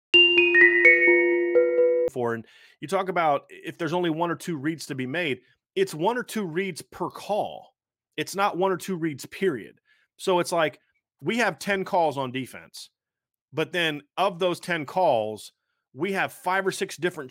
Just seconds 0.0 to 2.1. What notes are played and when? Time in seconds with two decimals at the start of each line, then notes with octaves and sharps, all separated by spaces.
0.14 F4 F7
0.37 F4 D#7
0.55 A#6
0.61 F4 B6
0.85 B4 C#7
1.08 F4
1.32 F4
1.55 B4
1.78 B4